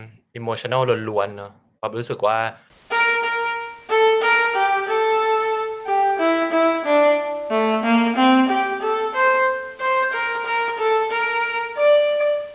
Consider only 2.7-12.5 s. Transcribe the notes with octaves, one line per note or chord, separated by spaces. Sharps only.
A#4
A#4
A4
A#4
G4
A4
G4
E4
E4
D4
A3
A#3
C4
G4
A4
C5
C5
A#4
A#4
A4
A#4
D5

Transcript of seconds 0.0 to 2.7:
อิโมชัน a ลล้วนๆเนาะก๊อฟรู้สึกว่า